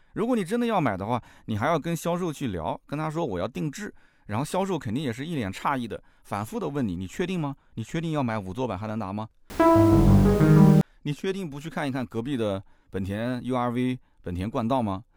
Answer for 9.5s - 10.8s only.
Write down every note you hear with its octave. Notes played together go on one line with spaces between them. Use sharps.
E4
G#2
G1
G2
G#3
D#3
G3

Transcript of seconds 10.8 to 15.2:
你确定不去看一看隔壁的本田 URV、本田冠道吗？